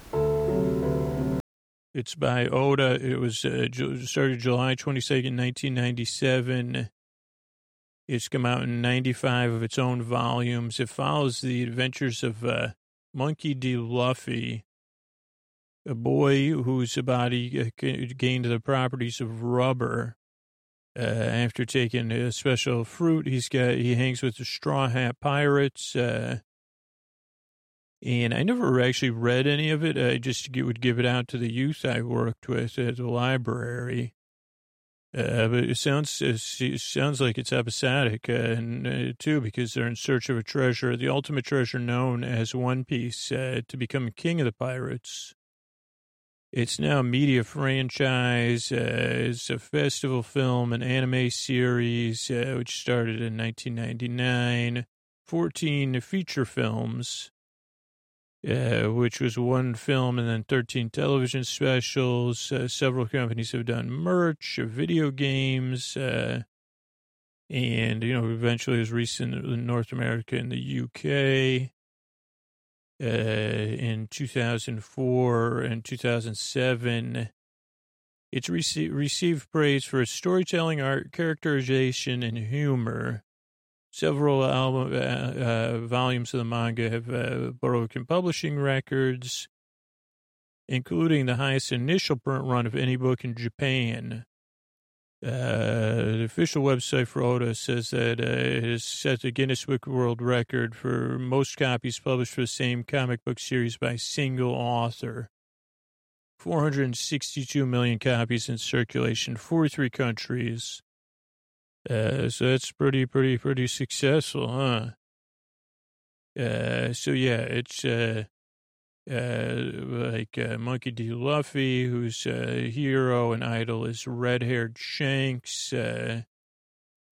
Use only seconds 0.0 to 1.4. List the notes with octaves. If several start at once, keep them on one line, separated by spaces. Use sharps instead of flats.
D2 A4
C3 F#3
D2 B4
C3 F#3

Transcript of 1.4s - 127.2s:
it's by Oda. It was uh, started July 22nd, 1997. It's come out in 95 of its own volumes. It follows the adventures of uh, Monkey D. Luffy, a boy whose body gained the properties of rubber. Uh, after taking a special fruit, he's got he hangs with the Straw Hat Pirates. Uh, and I never actually read any of it. I just would give it out to the youth I worked with at the library. Uh, but it sounds it sounds like it's episodic, uh, and uh, too because they're in search of a treasure, the ultimate treasure known as One Piece, uh, to become king of the pirates. It's now a media franchise. Uh, it's a festival film, an anime series, uh, which started in 1999. 14 feature films uh, which was one film and then 13 television specials. Uh, several companies have done merch, video games, uh, and, you know, eventually was recent in North America and the UK. Uh, in 2004 and 2007, it's rece- received praise for its storytelling, art, characterization, and humor. Several album, uh, uh, volumes of the manga have uh, broken publishing records, including the highest initial print run of any book in Japan. Uh, the official website for Oda says that uh, it has set the Guinness Book World Record for most copies published for the same comic book series by a single author. 462 million copies in circulation, 43 countries. Uh, so that's pretty, pretty, pretty successful, huh? Uh, so yeah, it's, uh, uh, like, uh, Monkey D. Luffy, whose, uh, hero and idol is red-haired Shanks, uh,